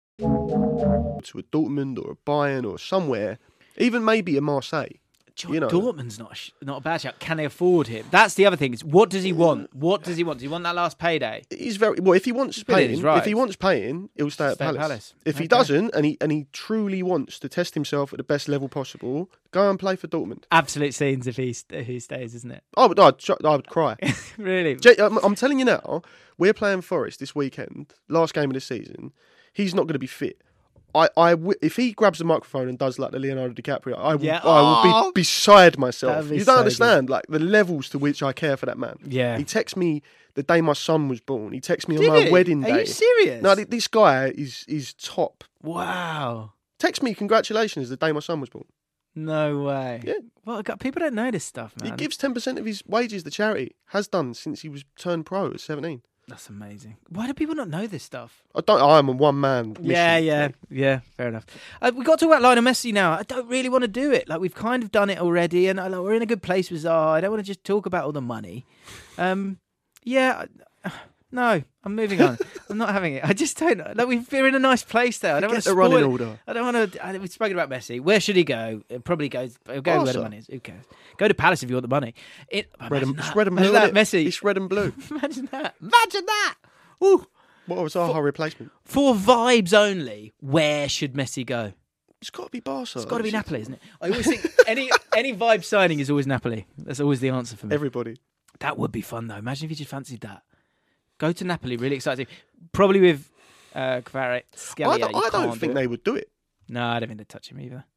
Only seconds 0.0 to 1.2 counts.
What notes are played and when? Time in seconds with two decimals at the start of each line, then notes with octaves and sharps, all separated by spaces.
0.21 D2 C#3 E3 A3 C#4
0.50 D#3 G#3 B3
0.79 D#2 D3 G3 A#3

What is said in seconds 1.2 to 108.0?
to a Dortmund or a Bayern or somewhere, even maybe a Marseille. Jo- you know. Dortmund's not a sh- not a bad shout. Can they afford him? That's the other thing. Is what does he mm. want? What does he want? Does he want that last payday? He's very well. If he wants paying, right. if he wants paying, he'll stay at Stay at Palace. Palace. If he doesn't, and he and he truly wants to test himself at the best level possible, go and play for Dortmund. Absolute scenes if he if he stays, isn't it? I would, I'd, I would cry. really? I'm telling you now, we're playing Forest this weekend, last game of the season. He's not going to be fit. I, I w- if he grabs the microphone and does like the Leonardo DiCaprio, I will, Yeah. I will Oh. be beside myself. Be You don't so understand, like the levels to which I care for that man. Yeah. He texts me the day my son was born. He texts me Did on my he? wedding Are day. you serious? No, th- this guy is is top. wow. Text me congratulations the day my son was born. No way. Yeah. Well, God, people don't know this stuff, man. He gives ten percent of his wages to charity. Has done since he was turned pro at seventeen. That's amazing. Why do people not know this stuff? I don't. I am a one man. Yeah, yeah, yeah. Fair enough. Uh, we've got to talk about Lionel Messi now. I don't really want to do it. Like we've kind of done it already, and uh, like, we're in a good place with Zaha. I don't want to just talk about all the money. Um, yeah, I- no, I'm moving on. I'm not having it. I just don't. Like we're in a nice place there. I don't want to the running spoil it. order. I don't want to. We've spoken about Messi. Where should he go? It probably goes. He'll go where the money is. Who cares? Go to Palace if you want the money. It, Red and, it's that. red and blue. Imagine that? Messi. It's red and blue. Imagine that. Imagine that. Ooh. What was our replacement? For vibes only, where should Messi go? It's got to be Barca. It's got to be Napoli, isn't it? I always think any any vibe signing is always Napoli. That's always the answer for me. Everybody. that would be fun though. Imagine if you just fancied that. Go to Napoli, really exciting. Probably with uh, Scalia. I don't, I don't think do they would do it. No, I don't think they'd touch him either.